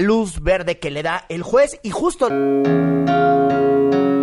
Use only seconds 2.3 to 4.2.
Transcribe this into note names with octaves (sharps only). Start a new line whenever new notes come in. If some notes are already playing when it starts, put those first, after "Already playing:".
Already playing: C#3 E4
E2
C#3 F4
C#3
F#3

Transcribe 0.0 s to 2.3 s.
luz verde que le da el juez y justo